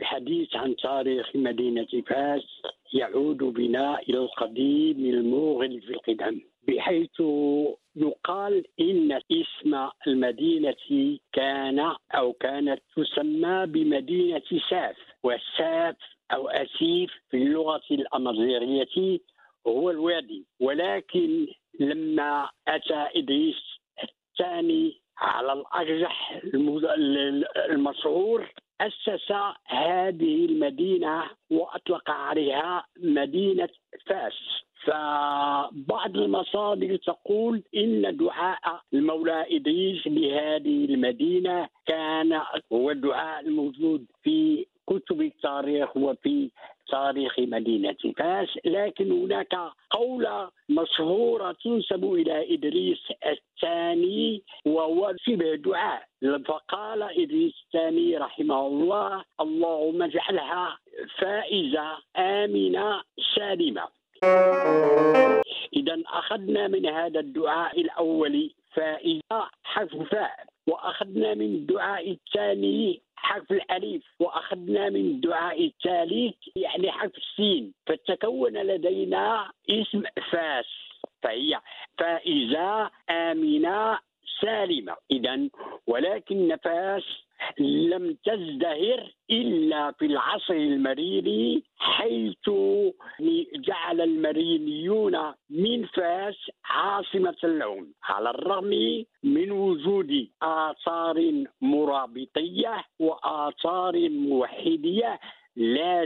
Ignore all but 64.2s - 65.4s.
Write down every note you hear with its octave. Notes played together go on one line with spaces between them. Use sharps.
F#3
F#3
C#4
D#3
D3
D#3
C4
D2